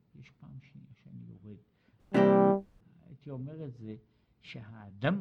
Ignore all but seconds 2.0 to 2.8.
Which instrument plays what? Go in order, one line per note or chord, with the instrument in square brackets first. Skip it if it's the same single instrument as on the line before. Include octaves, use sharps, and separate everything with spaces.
[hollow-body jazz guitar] C3 E3 A#3 E4 G4 [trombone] G3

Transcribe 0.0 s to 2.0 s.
יש פעם שנייה שאני יורד.